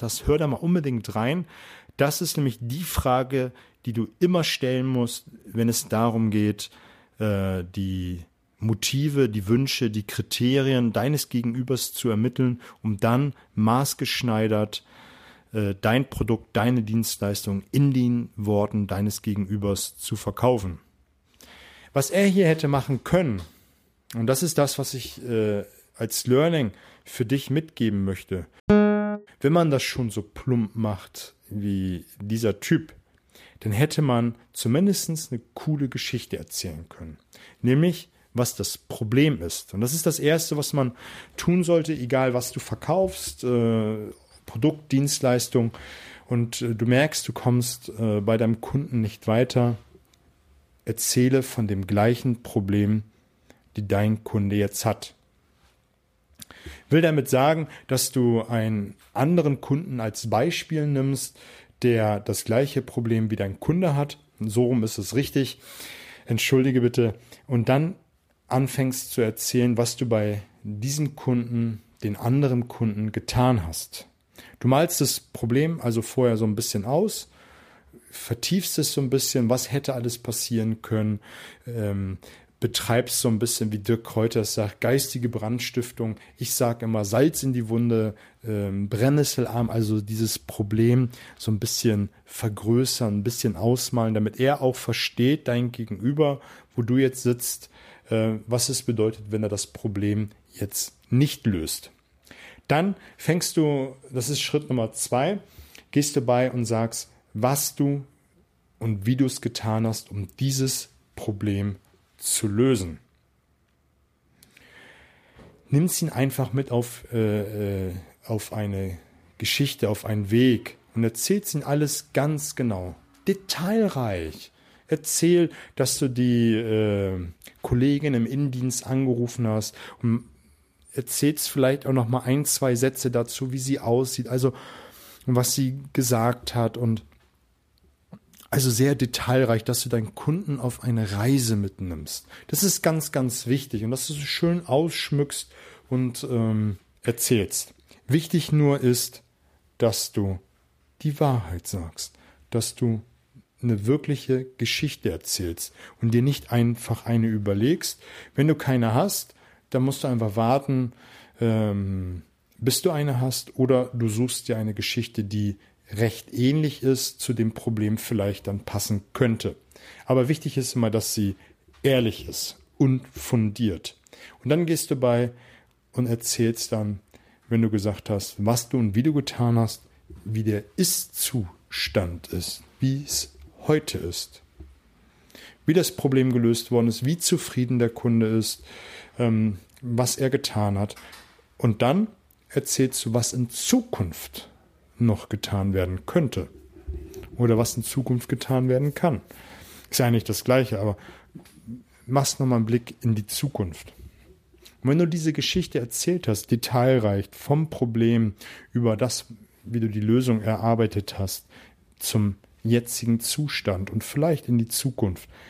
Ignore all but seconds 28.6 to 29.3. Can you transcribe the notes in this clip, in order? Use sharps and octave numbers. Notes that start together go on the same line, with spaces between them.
G#3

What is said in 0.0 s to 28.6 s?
hast, hör da mal unbedingt rein. Das ist nämlich die Frage, die du immer stellen musst, wenn es darum geht, äh, die Motive, die Wünsche, die Kriterien deines Gegenübers zu ermitteln, um dann maßgeschneidert äh, dein Produkt, deine Dienstleistung in den Worten deines Gegenübers zu verkaufen. Was er hier hätte machen können, und das ist das, was ich äh, als Learning für dich mitgeben möchte,